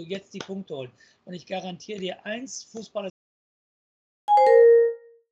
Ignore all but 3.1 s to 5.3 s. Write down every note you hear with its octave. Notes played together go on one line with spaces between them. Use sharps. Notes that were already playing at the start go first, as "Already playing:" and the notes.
G#5
C5
A#4